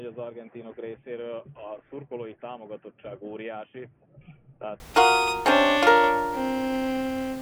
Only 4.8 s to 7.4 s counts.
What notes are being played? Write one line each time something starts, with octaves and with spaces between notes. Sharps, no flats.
F4 F#4 A#4 D#6
C3 C#4 D4 C5 C#5
F4 A#4
C4